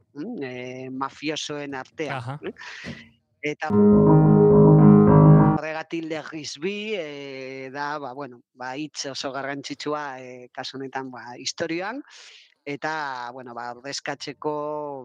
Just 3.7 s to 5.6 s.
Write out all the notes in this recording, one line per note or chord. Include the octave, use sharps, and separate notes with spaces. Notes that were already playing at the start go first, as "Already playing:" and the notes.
Already playing: G#2
G#3
G#1
D#3
G#2
G#3
G#1
D#3
G#2
G#3
G#1
D#3
D#3